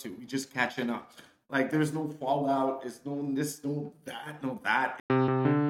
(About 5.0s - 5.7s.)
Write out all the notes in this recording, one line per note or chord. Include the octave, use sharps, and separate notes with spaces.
C3
C3
D3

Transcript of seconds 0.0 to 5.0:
to? We just catching up. Like there's no fallout, it's no this, no that, no that.